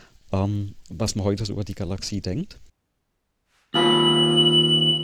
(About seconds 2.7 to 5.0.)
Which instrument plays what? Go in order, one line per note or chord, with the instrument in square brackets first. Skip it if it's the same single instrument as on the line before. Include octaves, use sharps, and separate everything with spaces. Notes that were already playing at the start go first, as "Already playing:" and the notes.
[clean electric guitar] D#2 F4 B4 [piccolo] F#7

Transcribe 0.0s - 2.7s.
ähm, was man heute so über die Galaxie denkt.